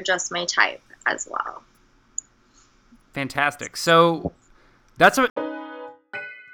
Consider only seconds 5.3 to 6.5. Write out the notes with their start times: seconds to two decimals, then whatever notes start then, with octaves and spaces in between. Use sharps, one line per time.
5.36 C#4 D#4 B4 G#5
6.13 F#6 B6 C7 D#7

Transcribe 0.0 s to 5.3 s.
Just My Type as well. Fantastic. So that's a,